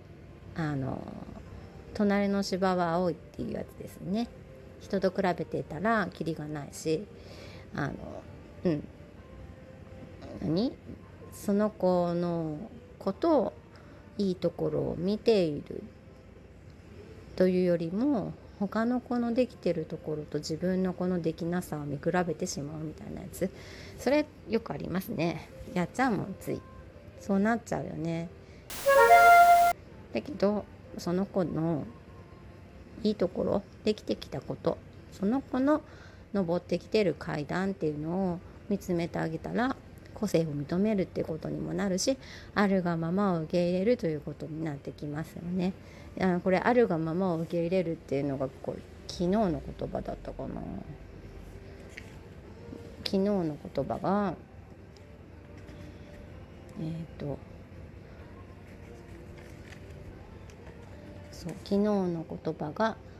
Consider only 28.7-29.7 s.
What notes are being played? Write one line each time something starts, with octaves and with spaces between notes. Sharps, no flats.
C#5
A#4
F5